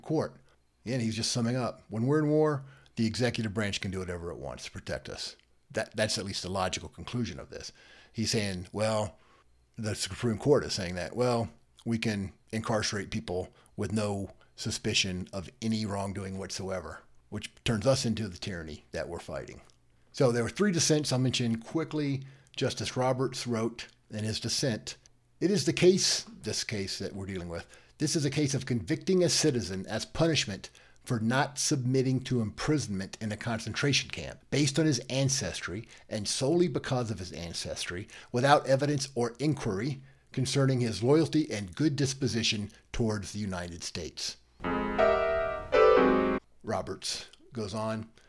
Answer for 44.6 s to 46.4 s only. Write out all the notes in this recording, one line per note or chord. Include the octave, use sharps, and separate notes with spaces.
F2 G#3
G4 A#4 D#5 E5 F#5
G4 A4 B4 C5 D5
F#3 G#3 C4 D#4 F#4 G4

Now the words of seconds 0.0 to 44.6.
Court. And he's just summing up. When we're in war, the executive branch can do whatever it wants to protect us. That, that's at least the logical conclusion of this. He's saying, well, the Supreme Court is saying that, well, we can incarcerate people with no suspicion of any wrongdoing whatsoever, which turns us into the tyranny that we're fighting. So there were three dissents I'll mention quickly. Justice Roberts wrote in his dissent It is the case, this case that we're dealing with, this is a case of convicting a citizen as punishment for not submitting to imprisonment in a concentration camp based on his ancestry and solely because of his ancestry without evidence or inquiry concerning his loyalty and good disposition towards the United States.